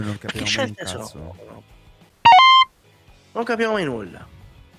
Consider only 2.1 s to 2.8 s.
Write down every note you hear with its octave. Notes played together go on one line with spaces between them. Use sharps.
A#5
F#5
C6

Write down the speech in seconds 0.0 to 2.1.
non Ma capiamo che mai scelte un sono?